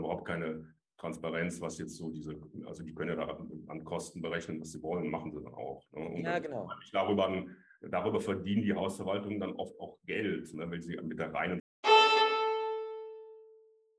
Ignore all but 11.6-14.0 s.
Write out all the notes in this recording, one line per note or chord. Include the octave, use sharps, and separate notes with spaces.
A4